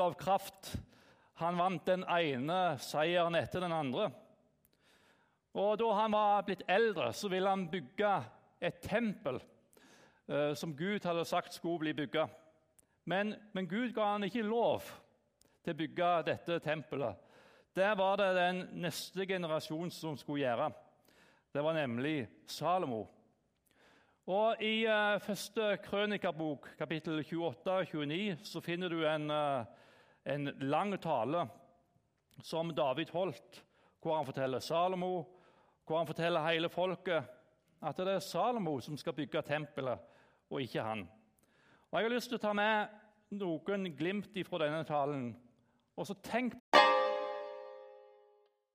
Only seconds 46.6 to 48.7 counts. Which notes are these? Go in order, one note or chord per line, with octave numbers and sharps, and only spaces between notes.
G#4 C5 D5 A#5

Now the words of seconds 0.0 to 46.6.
av kraft. Han vant den ene seieren etter den andre. Og Da han var blitt eldre, så ville han bygge et tempel eh, som Gud hadde sagt skulle bli bygga. Men, men Gud ga han ikke lov til å bygge dette tempelet. Det var det den neste generasjon som skulle gjøre. Det var nemlig Salomo. Og I uh, første krønikabok, kapittel 28-29, så finner du en, uh, en, lang tale som David holdt, hvor han forteller Salomo, hvor han forteller hele folket at det er Salomo som skal bygge tempelet, og ikke han. Og Jeg har lyst til å ta med noen glimt fra denne talen og så tenk